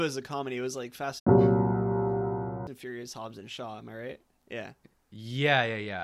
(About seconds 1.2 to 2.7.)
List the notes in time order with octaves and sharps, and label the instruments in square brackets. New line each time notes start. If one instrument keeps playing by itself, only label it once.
[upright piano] C2 A#2 F#3